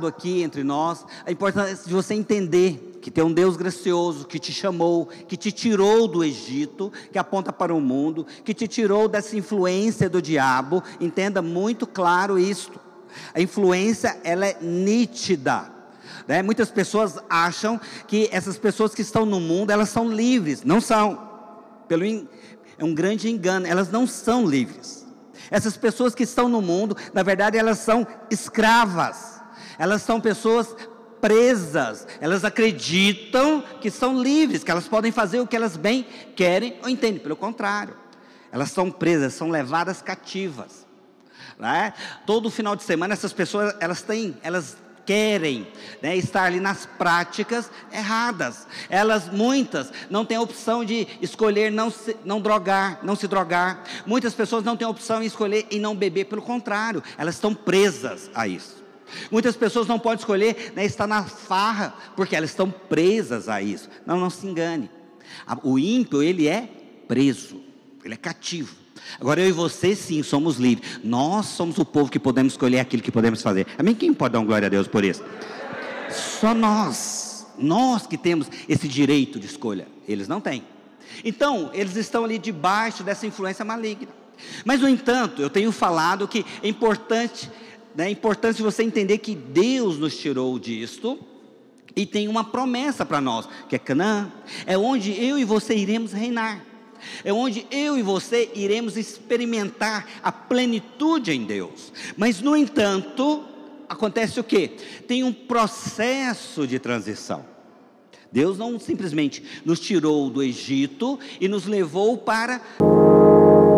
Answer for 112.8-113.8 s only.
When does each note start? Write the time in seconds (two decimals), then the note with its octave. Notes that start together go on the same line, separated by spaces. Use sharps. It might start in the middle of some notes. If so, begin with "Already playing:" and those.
Already playing: F2 D#3 G#3